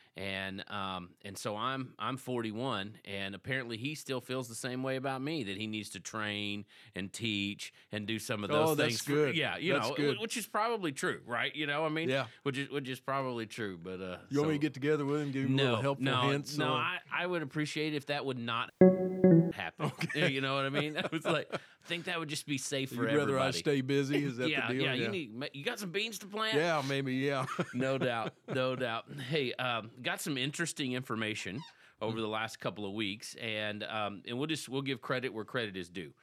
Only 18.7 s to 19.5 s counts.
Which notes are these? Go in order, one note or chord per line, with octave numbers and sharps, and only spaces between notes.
F#3
F#3
E3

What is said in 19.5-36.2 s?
happen. Okay. You know what I mean? I was like, I think that would just be safe for You'd rather everybody. I stay busy? Is that yeah, the deal? yeah. You need you got some beans to plant. Yeah, maybe. Yeah. no doubt, no doubt. Hey, um, got some interesting information over the last couple of weeks, and um, and we'll just we'll give credit where credit is due.